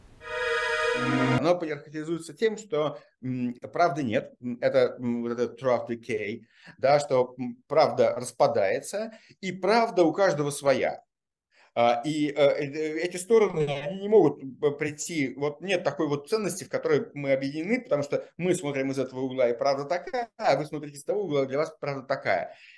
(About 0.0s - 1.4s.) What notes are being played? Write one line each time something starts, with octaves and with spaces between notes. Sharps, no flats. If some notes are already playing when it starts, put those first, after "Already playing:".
A#4 B4 D#5 D#6 G#6
C3 B3 D#4 A#4 F5